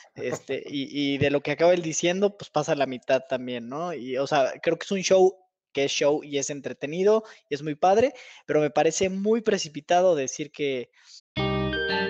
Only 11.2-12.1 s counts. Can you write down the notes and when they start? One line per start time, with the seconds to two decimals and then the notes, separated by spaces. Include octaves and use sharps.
11.37 C2 D#4 G4
11.73 G4 A#4 G6
11.89 F#2 G3 A5 A6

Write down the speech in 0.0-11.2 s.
Este, y, y de lo que acaba él diciendo, pues pasa la mitad también, ¿no? Y, o sea, creo que es un show que es show y es entretenido y es muy padre, pero me parece muy precipitado decir que,